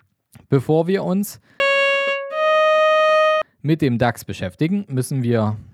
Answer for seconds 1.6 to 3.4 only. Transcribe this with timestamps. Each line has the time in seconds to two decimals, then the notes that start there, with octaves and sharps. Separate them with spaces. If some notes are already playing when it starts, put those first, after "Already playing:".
Already playing: C#5
2.35 D#5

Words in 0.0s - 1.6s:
Bevor wir uns